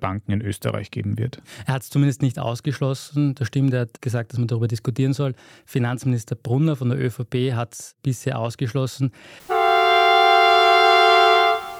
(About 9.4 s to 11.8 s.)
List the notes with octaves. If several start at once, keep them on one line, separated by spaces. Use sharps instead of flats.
F#4 G4 A4 F5 G5 C6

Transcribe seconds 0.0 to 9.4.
Banken in Österreich geben wird. Er hat es zumindest nicht ausgeschlossen. Das stimmt, er hat gesagt, dass man darüber diskutieren soll. Finanzminister Brunner von der ÖVP hat es bisher ausgeschlossen.